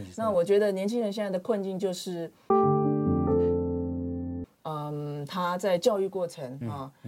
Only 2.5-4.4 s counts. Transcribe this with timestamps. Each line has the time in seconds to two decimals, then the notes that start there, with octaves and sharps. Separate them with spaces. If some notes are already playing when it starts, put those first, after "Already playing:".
Already playing: A3 G4
2.63 D3
2.85 D4
3.06 F2
3.27 C4 A4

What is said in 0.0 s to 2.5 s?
那我觉得年轻人现在的困境就是，